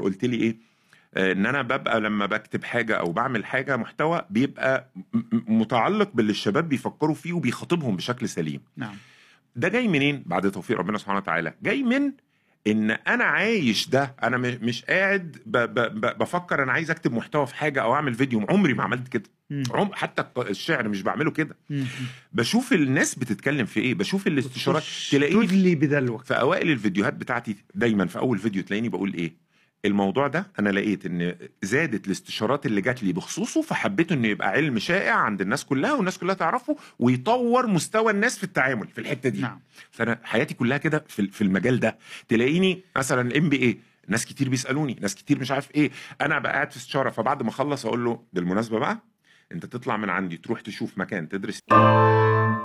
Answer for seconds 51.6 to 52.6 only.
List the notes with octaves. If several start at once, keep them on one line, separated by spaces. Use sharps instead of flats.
A2 A3 E4 C5 D5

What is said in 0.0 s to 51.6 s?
قلت لي إيه؟ إن أنا ببقى لما بكتب حاجة أو بعمل حاجة محتوى بيبقى متعلق باللي الشباب بيفكروا فيه وبيخاطبهم بشكل سليم. نعم. ده جاي منين؟ بعد توفيق ربنا سبحانه وتعالى. جاي من إن أنا عايش ده. أنا مش قاعد ب ب ب بفكر أنا عايز أكتب محتوى في حاجة أو أعمل فيديو. عمري ما عملت كده. عم حتى الشعر مش بعمله كده. بشوف الناس بتتكلم في إيه؟ بشوف الاستشارات. تلاقيني تدلي بدلوك. في أوائل الفيديوهات بتاعتي دايما في أول فيديو تلاقيني بقول إيه؟ الموضوع ده أنا لقيت إن زادت الاستشارات اللي جات لي بخصوصه فحبيت إنه يبقى علم شائع عند الناس كلها والناس كلها تعرفه ويطور مستوى الناس في التعامل في الحتة دي. نعم. فأنا حياتي كلها كده في المجال ده. تلاقيني مثلا MBA ناس كتير بيسألوني ناس كتير مش عارف إيه. أنا بقى قاعد في استشارة فبعد ما أخلص أقول له بالمناسبة بقى أنت تطلع من عندي تروح تشوف مكان تدرس